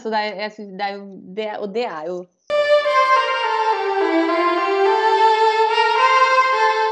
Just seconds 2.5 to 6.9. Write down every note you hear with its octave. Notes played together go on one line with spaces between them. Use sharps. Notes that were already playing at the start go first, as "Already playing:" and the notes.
Already playing: D5
C5
A#4
A4
G4
E4
F4
G4
A4
A#4
C5
A4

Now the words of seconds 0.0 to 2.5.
Så det er, synes, det er jo det, og det er jo